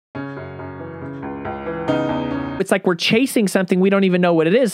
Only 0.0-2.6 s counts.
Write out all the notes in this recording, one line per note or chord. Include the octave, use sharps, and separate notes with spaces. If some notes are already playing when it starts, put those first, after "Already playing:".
C#3 C#4
F#2
F#2
E3
C#3
C#2
C#2
E3
C#3 B3 D#4
E2
E2 C#4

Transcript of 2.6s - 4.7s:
It's like we're chasing something we don't even know what it is.